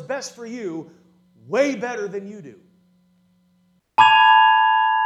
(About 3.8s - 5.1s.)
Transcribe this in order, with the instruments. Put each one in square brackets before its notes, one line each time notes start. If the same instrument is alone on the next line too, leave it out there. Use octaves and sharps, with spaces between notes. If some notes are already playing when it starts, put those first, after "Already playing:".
[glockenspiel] A5 B5 D6 G#6 F7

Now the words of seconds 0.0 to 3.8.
best for you way better than you do.